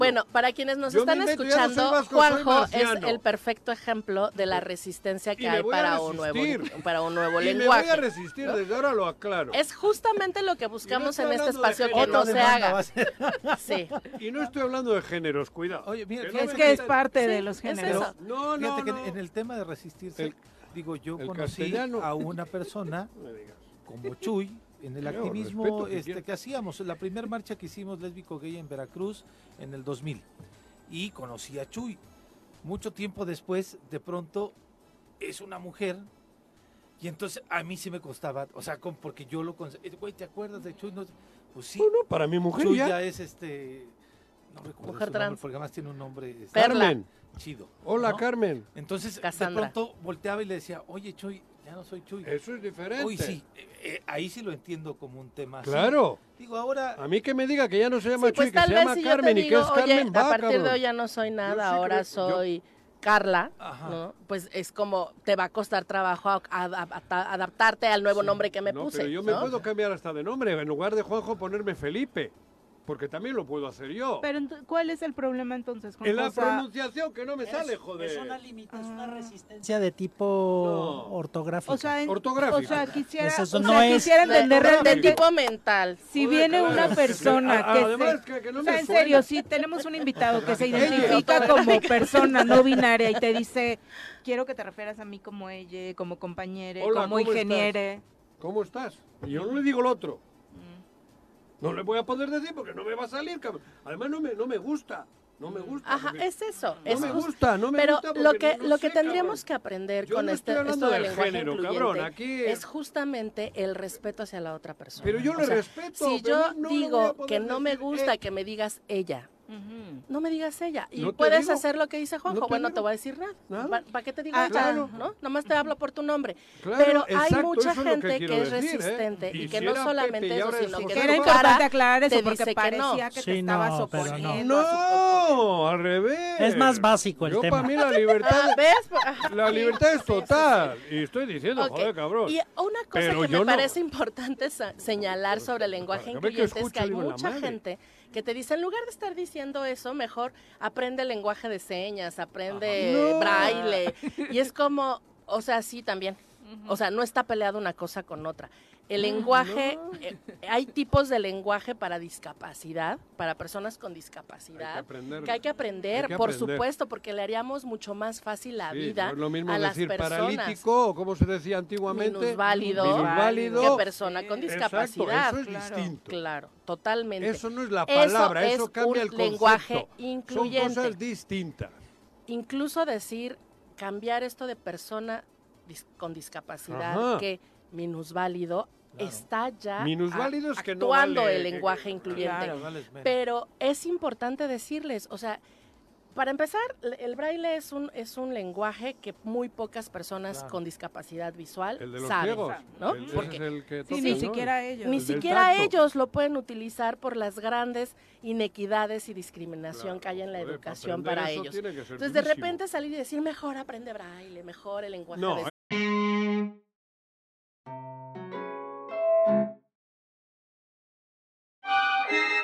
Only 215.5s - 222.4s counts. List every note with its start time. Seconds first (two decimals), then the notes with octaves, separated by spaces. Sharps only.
215.72 G#3
217.66 C3
218.15 F#3
218.32 C#4 G#4 B4 C#5
218.89 C5 E5 C6
219.25 F2 C#3 G#3 C4 A5
221.66 G5 D6 D#6 F#6
222.08 D#4 G#4 E6 A#6 C7